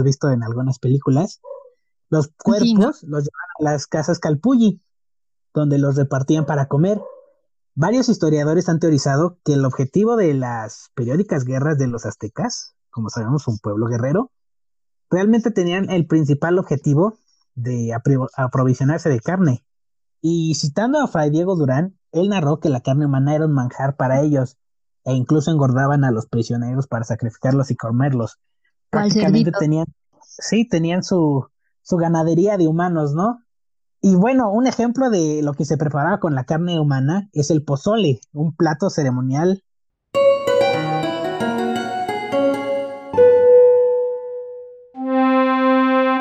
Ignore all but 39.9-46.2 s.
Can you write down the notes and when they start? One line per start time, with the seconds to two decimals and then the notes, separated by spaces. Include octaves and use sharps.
40.15 C#5
40.47 B4
40.61 G5
40.73 D#3
41.03 E4
41.24 F#4
41.40 A#3
41.58 F#4
41.76 F#5
42.08 G#4
42.32 C#4
42.54 G#4
43.13 B4 A5
44.97 C4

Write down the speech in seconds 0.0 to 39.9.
visto en algunas películas, los cuerpos los llevaban a las casas Calpulli, donde los repartían para comer. Varios historiadores han teorizado que el objetivo de las periódicas guerras de los aztecas, como sabemos, un pueblo guerrero, realmente tenían el principal objetivo de aprovisionarse de carne. Y citando a Fray Diego Durán, él narró que la carne humana era un manjar para ellos, e incluso engordaban a los prisioneros para sacrificarlos y comerlos. Prácticamente tenían, sí, tenían su, su ganadería de humanos, ¿no? Y bueno, un ejemplo de lo que se preparaba con la carne humana es el pozole, un plato ceremonial